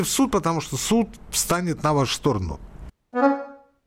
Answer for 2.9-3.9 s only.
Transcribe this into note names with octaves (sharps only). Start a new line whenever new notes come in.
B3
C#4